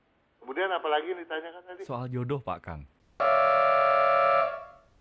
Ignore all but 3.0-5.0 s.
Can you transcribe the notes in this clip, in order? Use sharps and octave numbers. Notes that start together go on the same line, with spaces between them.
C#5 D5 E5 F5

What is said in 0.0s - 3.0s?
Kemudian apalagi yang ditanyakan tadi? Soal jodoh Pak Kang.